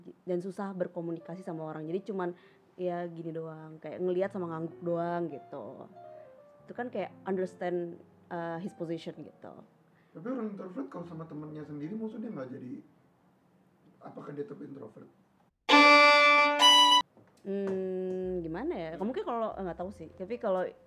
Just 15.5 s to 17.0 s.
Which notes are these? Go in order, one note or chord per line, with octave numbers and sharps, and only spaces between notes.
D4
B5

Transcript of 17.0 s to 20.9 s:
hmm gimana ya mungkin kalau nggak tahu sih tapi kalau